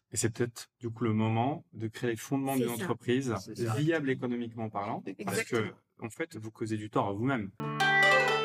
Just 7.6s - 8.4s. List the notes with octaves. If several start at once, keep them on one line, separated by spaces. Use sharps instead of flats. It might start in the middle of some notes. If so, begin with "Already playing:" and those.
Already playing: D3 A3
G4
D5
C5
B4
A4